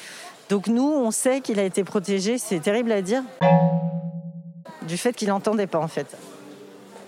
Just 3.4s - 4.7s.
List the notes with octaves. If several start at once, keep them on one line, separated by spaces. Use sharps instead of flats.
E3 F3 C#5 F5 F#5 G#5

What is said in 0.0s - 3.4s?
Donc nous, on sait qu'il a été protégé, c'est terrible à dire,